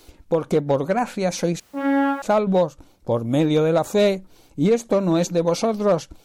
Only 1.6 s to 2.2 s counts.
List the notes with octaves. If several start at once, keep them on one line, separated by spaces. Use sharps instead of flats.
C#4